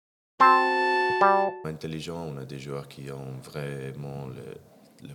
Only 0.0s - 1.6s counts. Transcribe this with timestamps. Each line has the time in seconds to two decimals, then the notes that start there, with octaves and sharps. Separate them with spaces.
0.40 C4 F#4 C5 A5
1.21 G3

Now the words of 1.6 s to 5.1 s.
intelligents. On a des joueurs qui ont vraiment la